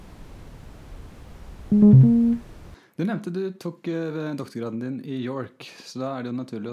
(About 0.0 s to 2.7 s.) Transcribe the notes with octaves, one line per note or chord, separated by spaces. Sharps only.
G#3
G#3
C3
A#3